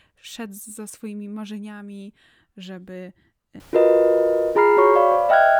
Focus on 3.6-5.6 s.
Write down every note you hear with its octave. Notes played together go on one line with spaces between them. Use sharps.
F4 F#4 A#4 B4 D#5
F4 G#4 A#5 B5 F6 C7
F#4 C#5 C#6
D5 F5 B5
C5
D#5 E5 G5 F6 F#6 G#6